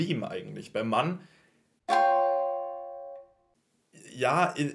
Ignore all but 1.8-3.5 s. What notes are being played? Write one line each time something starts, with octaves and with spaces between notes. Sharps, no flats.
F4 C#5 G5 C6